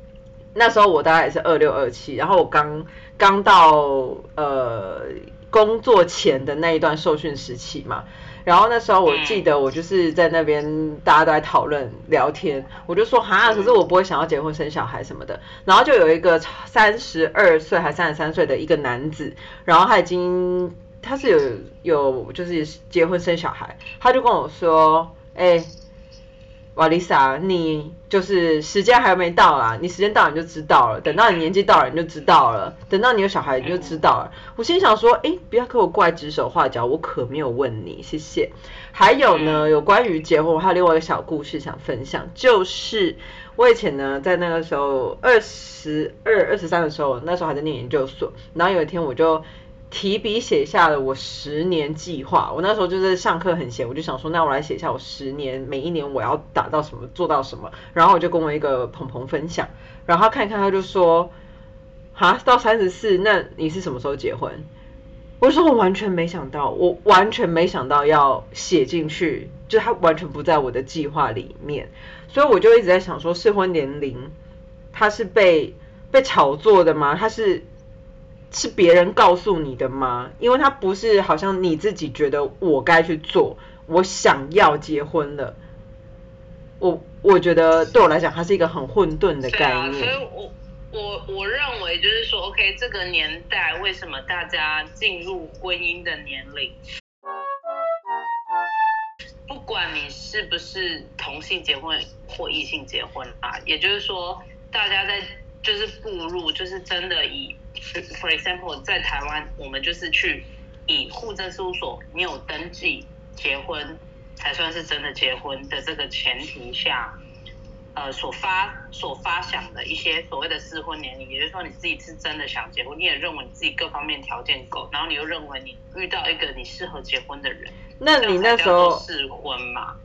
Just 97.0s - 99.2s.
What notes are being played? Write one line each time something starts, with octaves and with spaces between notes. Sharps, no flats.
A#3 D4 G4 C#5
C#4 F4 E5
A#3 E4 G4 A#5
A#3 D4 F4 A5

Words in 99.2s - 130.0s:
不管你是不是同性结婚或异性结婚啊，也就是说，大家在 就是步入就是真的以，for example，在台湾，我们就是去 以户政事务所你有登记结婚才算是真的结婚的这个前提下。呃，所发所发想的一些所谓的适婚年龄，也就是说你自己是真的想结婚，你也认为你自己各方面条件够，然后你又认为你遇到一个你适合结婚的人，那你那时候适婚嘛？